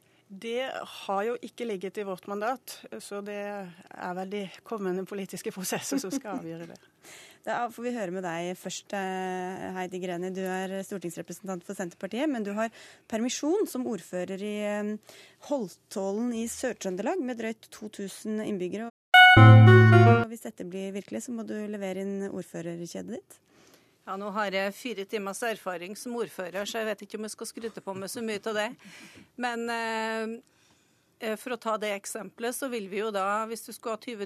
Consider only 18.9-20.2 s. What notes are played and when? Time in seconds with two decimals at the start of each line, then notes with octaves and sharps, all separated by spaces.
19.14 F#5
19.37 A2 C4
19.67 F#4
19.92 F4
20.06 A#3